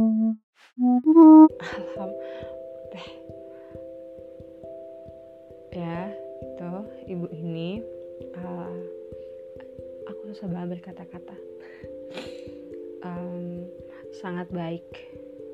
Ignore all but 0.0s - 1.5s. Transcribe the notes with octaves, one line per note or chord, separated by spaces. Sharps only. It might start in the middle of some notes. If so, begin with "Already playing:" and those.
Already playing: A3
B3
D#4
E4
D#4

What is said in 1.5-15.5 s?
Alham teh ya itu ibu ini uh, aku susah banget berkata-kata. Um, sangat baik.